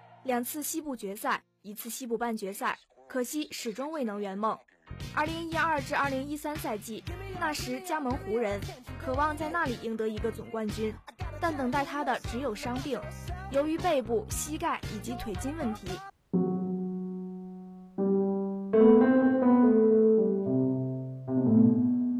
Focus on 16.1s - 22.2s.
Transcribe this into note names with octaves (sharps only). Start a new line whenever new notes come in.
F#3
G3
A3
B3
C4
C4
B3
A3
A3
G3
C3
C3
B2
A2
B2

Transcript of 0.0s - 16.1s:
两次西部决赛，一次西部半决赛，可惜始终未能圆梦。2012至2013赛季，纳什加盟湖人，渴望在那里赢得一个总冠军，但等待他的只有伤病。由于背部、膝盖以及腿筋问题，